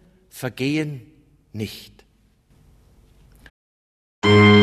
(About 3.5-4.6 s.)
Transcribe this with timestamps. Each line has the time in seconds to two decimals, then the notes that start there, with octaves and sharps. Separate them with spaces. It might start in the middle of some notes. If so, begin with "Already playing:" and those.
4.24 G#2 C6